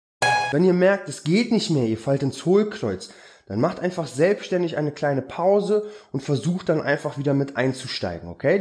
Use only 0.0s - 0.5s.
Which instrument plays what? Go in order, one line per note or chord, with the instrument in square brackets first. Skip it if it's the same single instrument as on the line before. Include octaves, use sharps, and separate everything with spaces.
[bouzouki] G#5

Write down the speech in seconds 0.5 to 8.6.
Wenn ihr merkt, es geht nicht mehr, ihr fallt ins Hohlkreuz, dann macht einfach selbstständig eine kleine Pause und versucht dann einfach wieder mit einzusteigen, okay?